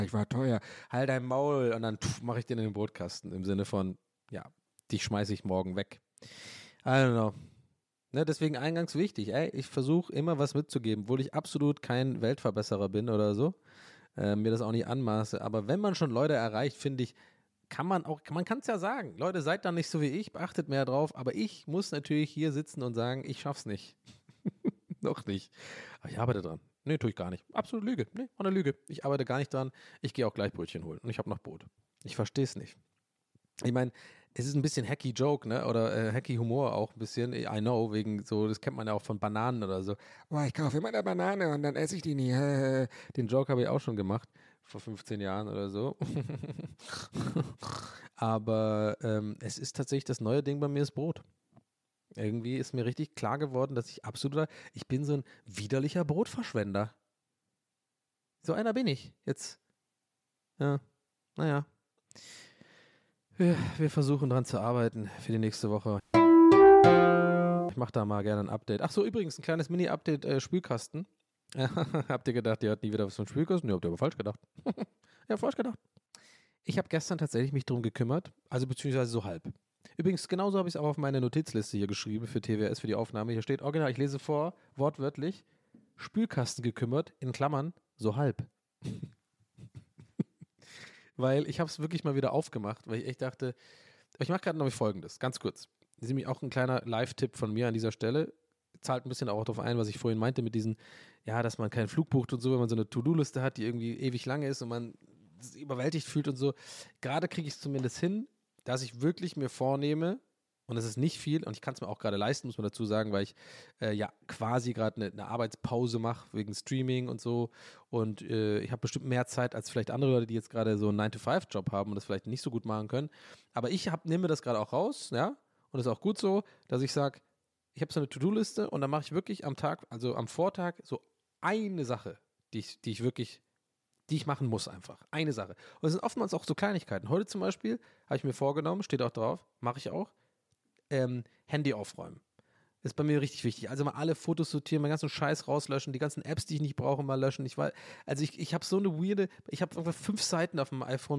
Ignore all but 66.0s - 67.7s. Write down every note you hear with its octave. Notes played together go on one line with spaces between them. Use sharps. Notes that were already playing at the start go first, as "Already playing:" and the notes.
E4
G4
F3